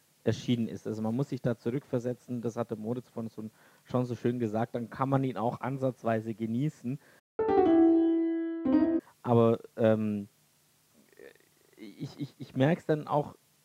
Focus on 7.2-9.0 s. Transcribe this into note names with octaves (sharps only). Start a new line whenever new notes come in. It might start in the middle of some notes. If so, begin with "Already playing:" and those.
A4
G4
F#4
E4
C4
D#4
E4